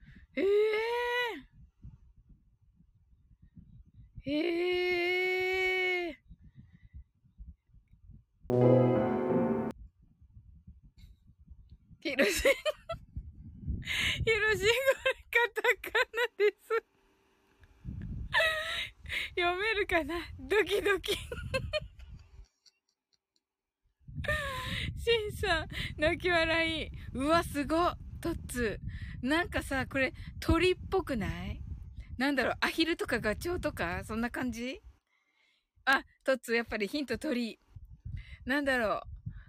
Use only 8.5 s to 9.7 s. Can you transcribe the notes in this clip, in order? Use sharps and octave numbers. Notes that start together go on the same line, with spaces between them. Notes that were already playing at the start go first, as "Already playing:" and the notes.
Already playing: B2 G3
C4 E4 G#4
D2
C3 F3 A#3